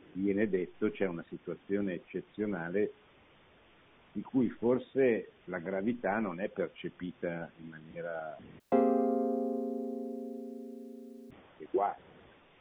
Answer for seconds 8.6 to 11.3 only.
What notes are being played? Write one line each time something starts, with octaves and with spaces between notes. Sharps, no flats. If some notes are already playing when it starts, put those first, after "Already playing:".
A#3 C4 G4 G#4 C5 F5